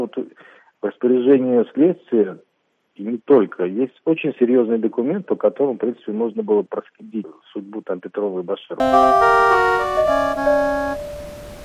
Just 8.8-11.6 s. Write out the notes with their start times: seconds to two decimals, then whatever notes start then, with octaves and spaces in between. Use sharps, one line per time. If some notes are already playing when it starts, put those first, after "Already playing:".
Already playing: C4 E5 F5
8.93 G4 F5
9.03 E5
9.12 F5
9.21 A#4
9.50 F#4
9.79 D5
9.97 D#5
10.07 C#4 E5
10.36 C#4
10.46 D5